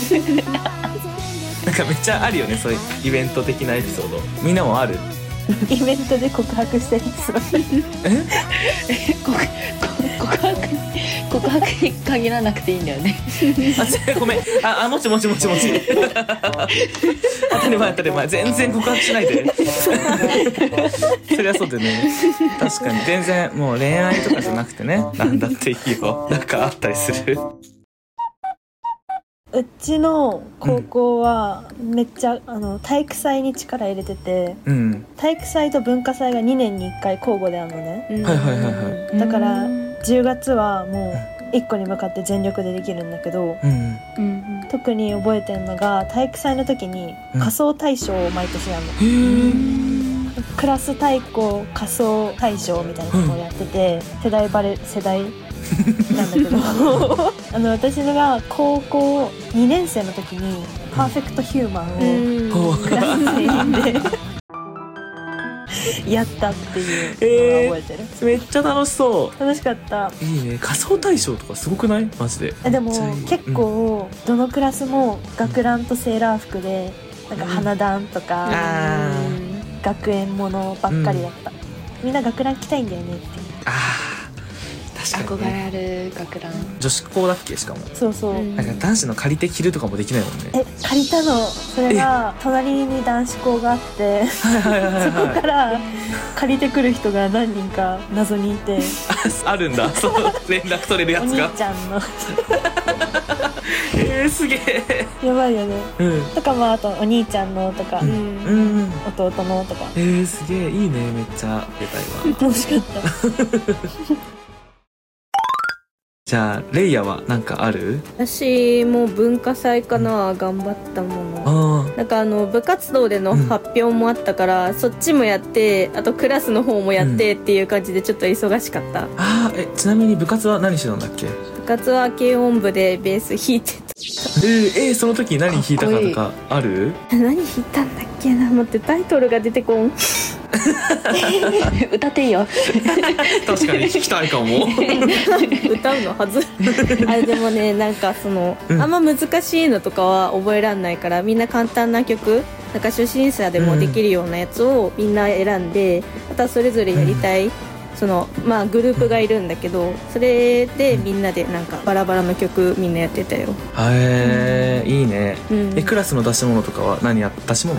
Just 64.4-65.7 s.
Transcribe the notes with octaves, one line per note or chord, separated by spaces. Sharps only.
E3 D6
G3
E6
E4
G3 G6
E3 G6
E4
G6
G#6
B3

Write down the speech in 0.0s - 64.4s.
な。なんかめっちゃあるよねそういうイベント的なエピソード。みんなもある？イベントで告白してる人告告白に告白に限らなくていいんだよね。あちごめん。ああもちもちもちもち当たり前当たり前。全然告白しないで。そりゃそうだよね。確かに。全然もう恋愛とかじゃなくてね。なんだっていいよ。なんかあったりする。うちの高校はめっちゃ、あの体育祭に力入れててうん。体育祭と文化祭が2年に1回交互であるのね。うんはいはいはい。はだから10月はも う1個に向かって全力でできるんだけどうんう ん。特に覚えてるのが体育祭の時にうん。仮装大賞を毎年やるの、へえクラス対抗仮装大賞みたいなことをやってて、世代バレ世代なんだけど。あの私のが高校2年生の時に パーフェクトヒューマンをクラス全員で